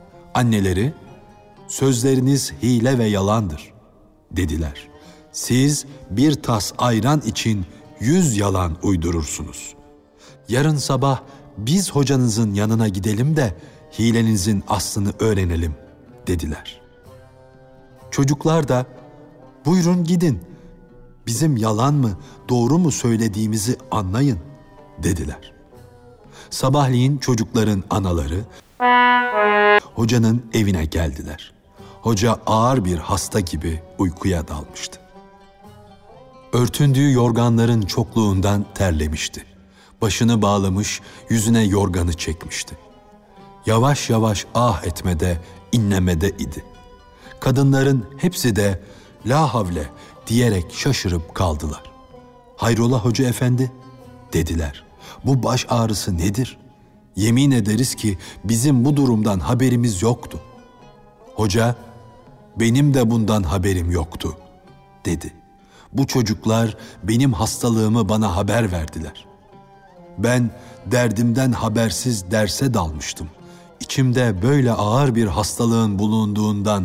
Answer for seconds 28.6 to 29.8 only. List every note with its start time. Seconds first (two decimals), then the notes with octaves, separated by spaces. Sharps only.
28.81 B3
29.35 G#3